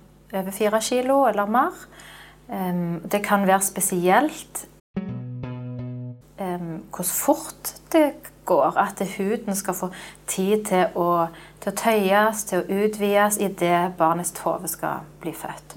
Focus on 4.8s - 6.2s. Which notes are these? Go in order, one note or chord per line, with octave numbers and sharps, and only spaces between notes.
F#3 G#3
B2
B2
B2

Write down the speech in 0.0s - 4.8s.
er over fire kilo eller mer. Det kan være spesielt